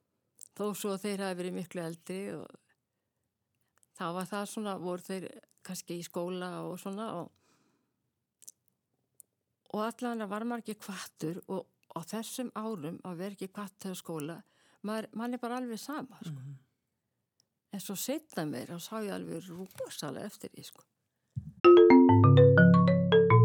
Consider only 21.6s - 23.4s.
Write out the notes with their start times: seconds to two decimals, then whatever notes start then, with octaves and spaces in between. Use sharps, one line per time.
21.64 F4
21.77 A4
21.90 C4
22.09 G#2
22.24 C#3
22.37 B4
22.58 F3
22.74 C#6
22.88 C#5
23.12 A4
23.30 A#2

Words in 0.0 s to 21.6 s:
þó svo þeir hafi verið miklu eldri og þá var það svona, voru þeir kannski í skóla og svona og, og allavega var maður ekki kvartur og á þessum árum að vera ekki kvartur á skóla, maður, maður er bara alveg sama sko. mm -hmm en svo setna mér og sá ég alveg rúsalega eftir því sko.